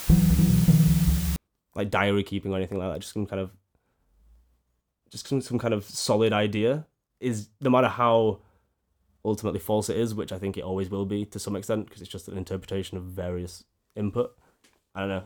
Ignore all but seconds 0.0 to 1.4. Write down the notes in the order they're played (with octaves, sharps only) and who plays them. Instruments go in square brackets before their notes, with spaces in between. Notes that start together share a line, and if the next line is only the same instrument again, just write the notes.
[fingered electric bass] C#2 E3 F#3
C#2
E3 F#3
B2
B2 D#3 F3
C#2
C#2